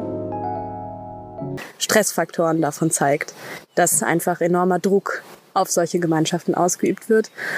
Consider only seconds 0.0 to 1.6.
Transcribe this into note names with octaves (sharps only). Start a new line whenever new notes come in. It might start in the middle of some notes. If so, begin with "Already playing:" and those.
Already playing: G#2 F#3 C4 E4 A4 D#5
G#5
F#5
E5
C#3 F#3 E5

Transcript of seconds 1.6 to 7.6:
Stressfaktoren davon zeigt, dass einfach enormer Druck auf solche Gemeinschaften ausgeübt wird.